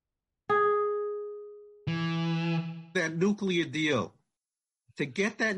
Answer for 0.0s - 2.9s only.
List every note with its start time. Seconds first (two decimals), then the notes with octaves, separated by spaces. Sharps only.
0.49 G#4
1.87 E3